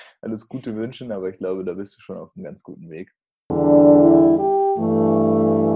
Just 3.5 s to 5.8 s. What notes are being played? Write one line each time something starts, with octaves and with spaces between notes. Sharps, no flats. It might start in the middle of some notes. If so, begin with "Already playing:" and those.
Already playing: E2 D3 G3
D4
E4
G4
G2 E3 A3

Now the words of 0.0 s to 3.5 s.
alles Gute wünschen, aber ich glaube, da bist du schon auf einem ganz guten Weg.